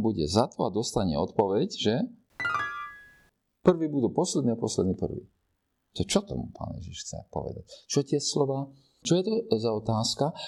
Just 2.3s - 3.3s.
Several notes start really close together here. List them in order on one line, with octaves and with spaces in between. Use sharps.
B6 F6 D#6 D6 G#6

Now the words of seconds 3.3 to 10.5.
prvý budú poslední a poslední prvý. To čo tomu pán Ježiš chce povedať? Čo tie slova? Čo je to za otázka?